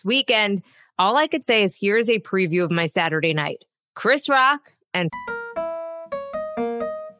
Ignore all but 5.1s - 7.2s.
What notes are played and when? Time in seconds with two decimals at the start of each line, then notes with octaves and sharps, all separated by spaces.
5.13 B5
5.28 A#4
5.56 E4
6.12 C#5
6.34 D#5
6.57 A#3
6.81 D#5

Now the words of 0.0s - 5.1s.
weekend. All I could say is here's a preview of my Saturday night Chris Rock and